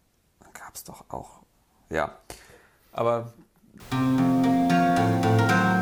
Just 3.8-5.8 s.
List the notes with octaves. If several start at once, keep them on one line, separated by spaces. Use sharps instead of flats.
C3
F2
A#3
F3 C#5
A2
A2
A#4
F#3 C5